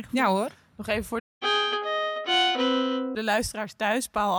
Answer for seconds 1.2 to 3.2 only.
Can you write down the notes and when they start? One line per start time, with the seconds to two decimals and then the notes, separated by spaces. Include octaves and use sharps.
1.42 G#4 G5
1.83 D#5
2.26 F4 F#5
2.57 C4 B4